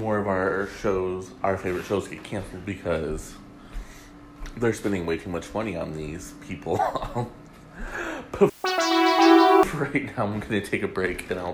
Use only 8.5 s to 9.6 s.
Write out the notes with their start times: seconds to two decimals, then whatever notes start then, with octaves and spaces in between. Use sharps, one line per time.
8.64 F#4
8.78 E4
8.91 F#4
9.05 F#4
9.18 G4
9.37 G4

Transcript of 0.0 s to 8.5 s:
more of our shows, our favorite shows, get canceled because they're spending way too much money on these people. but